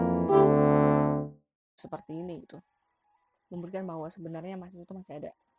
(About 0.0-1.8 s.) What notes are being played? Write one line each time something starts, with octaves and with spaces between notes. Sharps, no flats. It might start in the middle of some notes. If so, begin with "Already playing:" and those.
Already playing: F2 E3 A#3
D2 D3 A3 C4 E4 G4